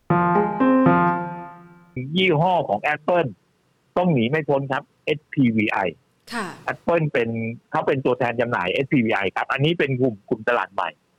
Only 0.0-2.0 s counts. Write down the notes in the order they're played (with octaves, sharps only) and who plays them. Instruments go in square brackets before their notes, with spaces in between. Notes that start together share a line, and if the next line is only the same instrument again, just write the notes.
[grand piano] F3
G#3
C4
F3